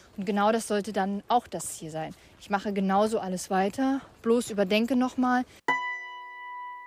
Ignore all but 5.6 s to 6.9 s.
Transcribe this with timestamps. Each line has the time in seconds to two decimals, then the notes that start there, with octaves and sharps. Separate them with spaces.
5.68 B5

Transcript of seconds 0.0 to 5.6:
Und genau das sollte dann auch das Ziel sein. Ich mache genauso alles weiter, bloß überdenke noch mal,